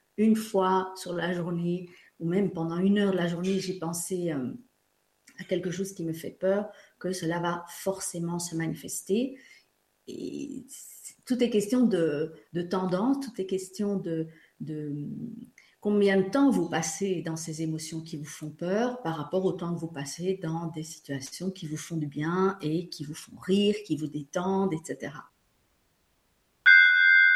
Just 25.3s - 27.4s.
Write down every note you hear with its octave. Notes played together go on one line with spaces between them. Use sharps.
F#6 G6 C7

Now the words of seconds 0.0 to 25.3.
une fois sur la journée ou même pendant une heure de la journée, j'ai pensé euh, à quelque chose qui me fait peur, que cela va forcément se manifester. Et tout est question de, tendance, tout est question de, de combien de temps vous passez dans ces émotions qui vous font peur par rapport au temps que vous passez dans des situations qui vous font du bien et qui vous font rire, qui vous détendent, etc.